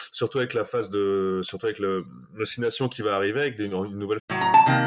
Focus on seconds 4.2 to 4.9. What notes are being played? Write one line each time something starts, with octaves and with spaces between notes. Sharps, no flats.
A2 F#3
A#5
A5
C3 D#3 A#3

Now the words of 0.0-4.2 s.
Surtout avec la phase de, surtout avec le l'oscillation qui va arriver avec une nouvelle